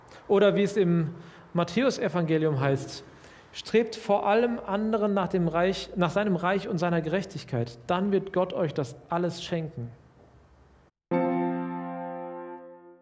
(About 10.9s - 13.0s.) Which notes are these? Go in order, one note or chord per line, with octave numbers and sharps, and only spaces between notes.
F3 C4 F4 A5 C#7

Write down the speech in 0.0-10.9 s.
Oder wie es im Matthäusevangelium heißt, strebt vor allem anderen nach, dem Reich, nach seinem Reich und seiner Gerechtigkeit. Dann wird Gott euch das alles schenken.